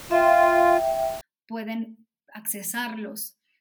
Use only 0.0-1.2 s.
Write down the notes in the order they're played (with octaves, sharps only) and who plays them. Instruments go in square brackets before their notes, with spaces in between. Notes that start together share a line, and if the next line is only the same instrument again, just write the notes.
[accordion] F4 [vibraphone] E5 G5